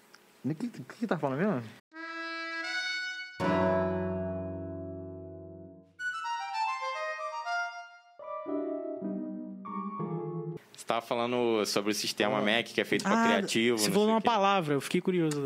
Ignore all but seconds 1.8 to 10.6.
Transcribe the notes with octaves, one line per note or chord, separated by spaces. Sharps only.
E4
F#5
F#2 E3 F#3 D4 E4
F#6
E6
A#5
G5
A5
C6
C5
D#5
D6
A#5
F5
D5 D#5 B5 D6
D4 E4 F#4 G4 D#5 E5
G3 B3 D#4
G3 G#3 A#5 C#6 D6
D#3 E3 F4 G#4 A4